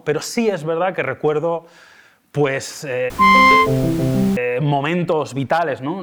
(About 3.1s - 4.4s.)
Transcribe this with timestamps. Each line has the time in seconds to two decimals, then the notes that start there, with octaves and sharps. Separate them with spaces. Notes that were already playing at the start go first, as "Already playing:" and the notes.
3.19 G3 C6
3.34 C4
3.51 A4
3.66 C3
3.83 E3
3.99 C3
4.14 G3